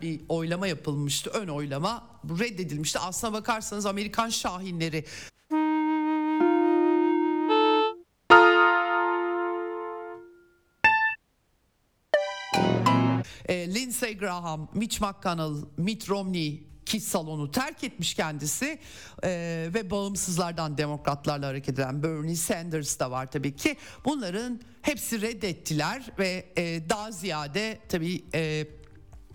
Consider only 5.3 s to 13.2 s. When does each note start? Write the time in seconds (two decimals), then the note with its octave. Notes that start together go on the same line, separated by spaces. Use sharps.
5.51 D#4
6.40 F4
7.49 A4
8.30 F4 A4 A#5 D#6 F6
10.84 A5 A6 E7
12.14 D5 G5 B5
12.54 E1 A#2 F#3 D#4 B4 G5
12.86 E3 C4 D#4 C5 B5